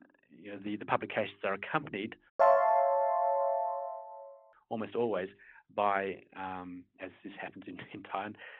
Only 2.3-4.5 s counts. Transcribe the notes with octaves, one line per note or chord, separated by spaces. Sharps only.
C#5 E5 F5 A5 C6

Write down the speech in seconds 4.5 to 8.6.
almost always by, um, as this happens in, in Thailand,